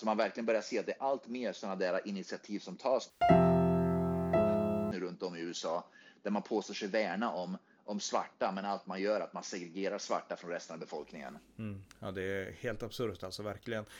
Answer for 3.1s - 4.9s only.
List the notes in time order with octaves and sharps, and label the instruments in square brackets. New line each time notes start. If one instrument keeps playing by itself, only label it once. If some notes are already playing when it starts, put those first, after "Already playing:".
[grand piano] F5
F2 C3 F3 E5
G#2 F3 G#3 E5